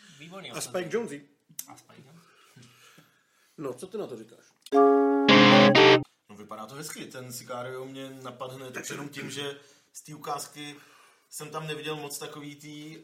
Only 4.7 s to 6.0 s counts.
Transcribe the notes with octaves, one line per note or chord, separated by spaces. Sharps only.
C#4 G#4 F5 D6
C3 G#3 C4 D4
C#5 G5
D#4 G4 A4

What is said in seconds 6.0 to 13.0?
No vypadá to hezky, ten Sicario mě napadl hned už jenom tím, že z té ukázky jsem tam neviděl moc takový tý